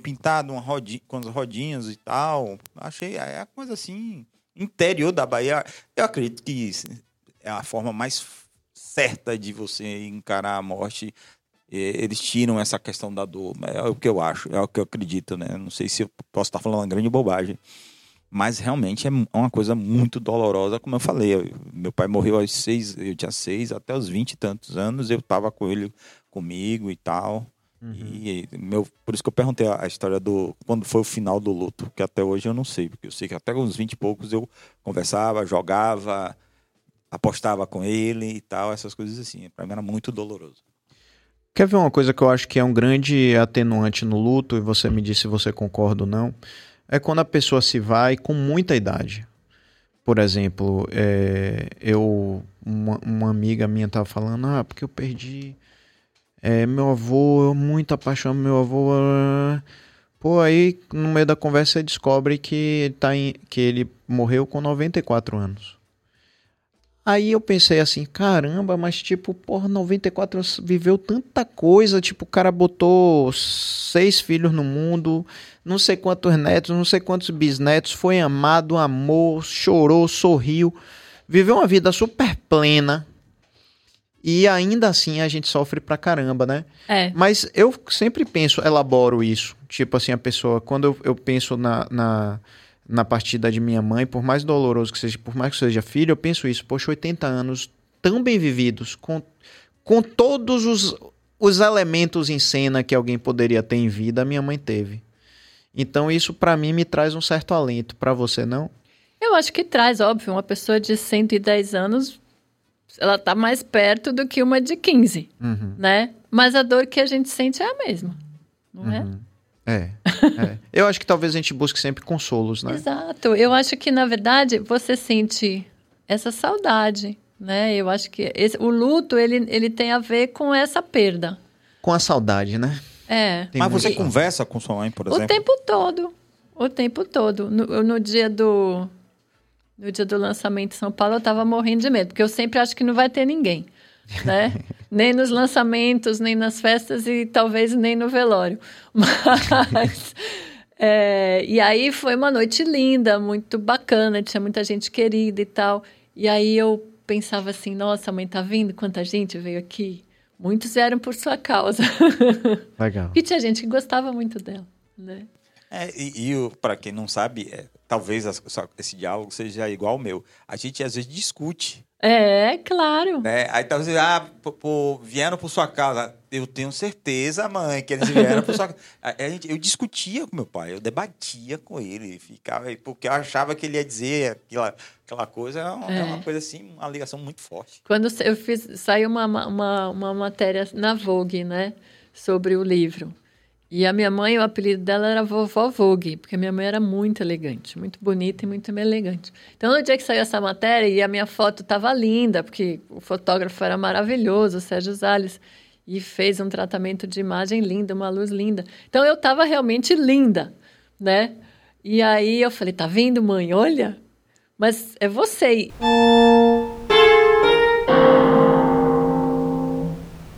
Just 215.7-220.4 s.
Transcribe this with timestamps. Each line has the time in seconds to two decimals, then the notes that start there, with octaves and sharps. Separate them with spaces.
215.82 A#3 A5
216.90 F4 G#4 A4
217.43 A#4
217.88 E3 F#3 C4 F#4 A#4 C5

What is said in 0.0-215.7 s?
pintado, uma rodinha, com as rodinhas e tal, achei é a coisa assim, interior da Bahia. Eu acredito que é a forma mais certa de você encarar a morte. Eles tiram essa questão da dor. É o que eu acho, é o que eu acredito, né? Não sei se eu posso estar falando uma grande bobagem. Mas realmente é uma coisa muito dolorosa, como eu falei. Eu, meu pai morreu aos seis, eu tinha seis, até os vinte e tantos anos, eu estava com ele comigo e tal. Uhum. E meu, por isso que eu perguntei a, a, história do quando foi o final do luto, que até hoje eu não sei, porque eu sei que até uns 20 e poucos eu conversava, jogava, apostava com ele e tal, essas coisas assim. Para mim era muito doloroso. Quer ver uma coisa que eu acho que é um grande atenuante no luto, e você me disse se você concorda ou não? É quando a pessoa se vai com muita idade. Por exemplo, é, eu uma, uma amiga minha estava falando, ah, porque eu perdi é, meu avô, muito apaixonado meu avô. Uh, pô, aí no meio da conversa você descobre que ele, tá em, que ele morreu com 94 anos. Aí eu pensei assim, caramba, mas tipo, porra, 94 anos viveu tanta coisa, tipo, o cara botou seis filhos no mundo, não sei quantos netos, não sei quantos bisnetos, foi amado, amou, chorou, sorriu, viveu uma vida super plena, e ainda assim a gente sofre pra caramba, né? É. Mas eu sempre penso, elaboro isso. Tipo assim, a pessoa, quando eu, eu penso na, na, na partida de minha mãe, por mais doloroso que seja, por mais que seja filho, eu penso isso. Poxa, 80 anos, tão bem vividos, com, com todos os, os elementos em cena que alguém poderia ter em vida, a minha mãe teve. Então isso para mim me traz um certo alento, para você não? Eu acho que traz, óbvio, uma pessoa de 110 anos, ela tá mais perto do que uma de 15, Uhum. né? Mas a dor que a gente sente é a mesma, não é? É, é. Eu acho que talvez a gente busque sempre consolos, né? Exato. Eu acho que, na verdade, você sente essa saudade, né? Eu acho que esse- o luto, ele, ele tem a ver com essa perda. Com a saudade, né? É. Tem Mas você conversa com sua mãe, por O exemplo? tempo todo. O tempo todo. No, no dia do. No dia do lançamento em São Paulo, eu tava morrendo de medo, porque eu sempre acho que não vai ter ninguém. Né? nem nos lançamentos, nem nas festas e talvez nem no velório. Mas. é, e aí foi uma noite linda, muito bacana, tinha muita gente querida e tal. E aí eu pensava assim: nossa, mãe, tá vindo? Quanta gente veio aqui? Muitos vieram por sua causa. Legal. E tinha gente que gostava muito dela, né? É, e, e para quem não sabe, é, talvez esse diálogo seja igual ao meu. A gente às vezes discute, É, claro. né? Aí talvez, ah, pô, pô, vieram por sua causa. Eu tenho certeza, mãe, que eles vieram por sua causa. Eu discutia com meu pai, eu debatia com ele, ficava, porque eu achava que ele ia dizer aquela, aquela coisa, é uma, é uma É. coisa assim, uma ligação muito forte. Quando eu fiz, saiu uma, uma, uma matéria na Vogue, né? Sobre o livro. E a minha mãe, o apelido dela era Vovó Vogue, porque a minha mãe era muito elegante, muito bonita e muito elegante. Então, no dia que saiu essa matéria, e a minha foto estava linda, porque o fotógrafo era maravilhoso, o Sérgio Salles, e fez um tratamento de imagem linda, uma luz linda. Então, eu estava realmente linda, né? E aí eu falei, tá vendo, mãe? Olha, mas é você.